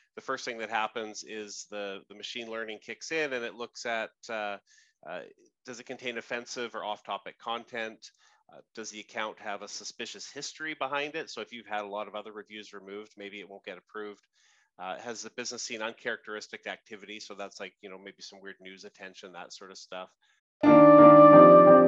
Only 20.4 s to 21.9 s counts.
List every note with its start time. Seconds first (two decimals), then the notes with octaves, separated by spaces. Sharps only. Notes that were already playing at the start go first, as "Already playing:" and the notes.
20.63 D#3 A#3 D4 D5
20.98 D#3 A#3 D4
21.32 F3 C4 D#4 G4
21.66 F3 C4 D#4 G4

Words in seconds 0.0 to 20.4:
the first thing that happens is the, the machine learning kicks in and it looks at uh, uh, does it contain offensive or off-topic content? Uh, does the account have a suspicious history behind it? So if you've had a lot of other reviews removed, maybe it won't get approved. Uh, has the business seen uncharacteristic activity? So that's like, you know, maybe some weird news attention, that sort of stuff.